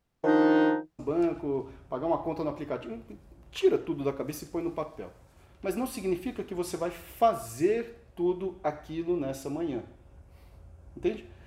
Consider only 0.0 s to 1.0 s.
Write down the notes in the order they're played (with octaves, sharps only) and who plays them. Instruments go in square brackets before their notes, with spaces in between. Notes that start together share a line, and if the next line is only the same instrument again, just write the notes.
[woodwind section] D#3 F3 D4 D#4